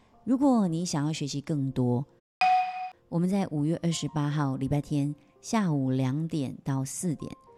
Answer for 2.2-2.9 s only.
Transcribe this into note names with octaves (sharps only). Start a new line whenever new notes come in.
F#5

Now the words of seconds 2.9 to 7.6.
我们在五月二十八号礼拜天下午两点到四点，